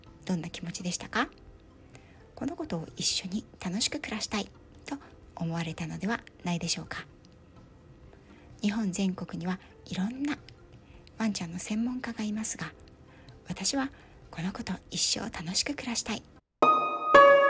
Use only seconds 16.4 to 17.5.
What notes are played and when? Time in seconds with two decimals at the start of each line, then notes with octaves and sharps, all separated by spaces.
16.62 D#6
17.14 C#5